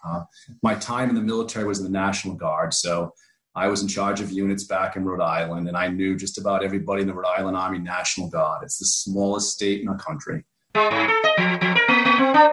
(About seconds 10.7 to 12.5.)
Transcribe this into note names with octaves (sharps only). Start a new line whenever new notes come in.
G#3
G#2
A4
D#5
F3
F3
A#4
A#3
A#3
C4
D4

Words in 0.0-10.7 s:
Uh, my time in the military was in the National Guard. So I was in charge of units back in Rhode Island, and I knew just about everybody in the Rhode Island Army National Guard. It's the smallest state in the country.